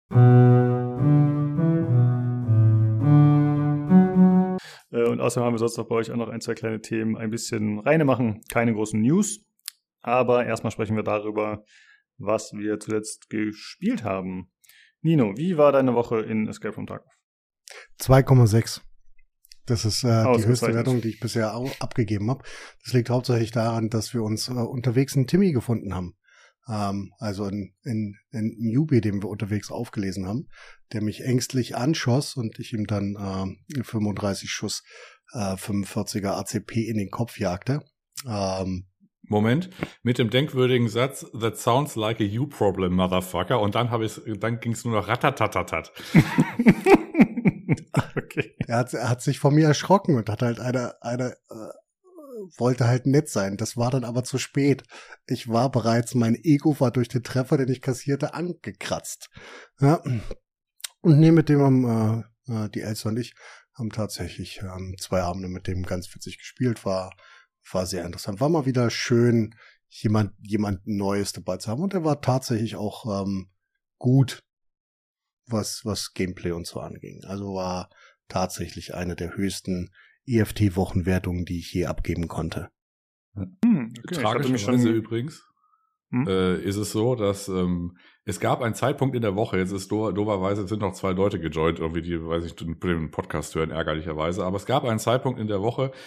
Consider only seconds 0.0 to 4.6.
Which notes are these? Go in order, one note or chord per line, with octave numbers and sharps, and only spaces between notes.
B2
D3
E3
B2
A2
D3
F#3
F#3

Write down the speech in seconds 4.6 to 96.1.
Äh, und außerdem haben wir sonst noch bei euch auch noch ein, zwei kleine Themen ein bisschen reine machen. Keine großen News. Aber erstmal sprechen wir darüber, was wir zuletzt gespielt haben. Nino, wie war deine Woche in Escape from Tarkov? 2,6. Das ist äh, die höchste Wertung, die ich bisher abgegeben habe. Das liegt hauptsächlich daran, dass wir uns äh, unterwegs einen Timmy gefunden haben. Ähm, also ein Newbie, den wir unterwegs aufgelesen haben, der mich ängstlich anschoss und ich ihm dann äh, 35 Schuss äh, 45er ACP in den Kopf jagte. Ähm, Moment, mit dem denkwürdigen Satz, that sounds like a you problem, motherfucker. Und dann habe ich, dann ging es nur noch ratatatatat. okay. Er hat, er hat sich von mir erschrocken und hat halt eine, eine, äh, wollte halt nett sein. Das war dann aber zu spät. Ich war bereits, mein Ego war durch den Treffer, den ich kassierte, angekratzt. Ja. Und nee, mit dem haben, äh, äh die Elsa und ich haben tatsächlich ähm, zwei Abende mit dem ganz witzig gespielt, war war sehr interessant. War mal wieder schön, jemand, jemand Neues dabei zu haben. Und er war tatsächlich auch ähm, gut, was, was Gameplay und so anging. Also war tatsächlich eine der höchsten EFT-Wochenwertungen, die ich je abgeben konnte. Hm, okay. Tragischerweise übrigens hm? äh, ist es so, dass ähm, es gab einen Zeitpunkt in der Woche, jetzt ist do doberweise sind noch zwei Leute gejoint, irgendwie die, weiß ich, den Podcast hören, ärgerlicherweise, aber es gab einen Zeitpunkt in der Woche,